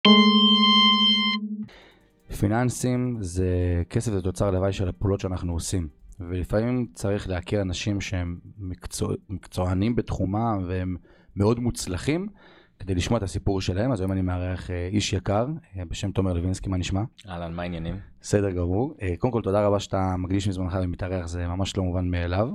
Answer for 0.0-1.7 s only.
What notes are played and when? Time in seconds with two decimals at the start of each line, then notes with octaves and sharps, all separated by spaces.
0.05 G#3 A3 C6